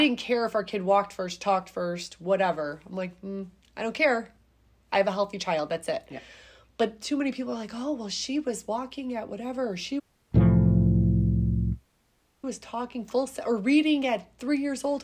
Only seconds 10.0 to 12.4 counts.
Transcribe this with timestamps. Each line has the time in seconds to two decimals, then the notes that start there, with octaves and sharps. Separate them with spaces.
10.34 C2 A2 E3 F3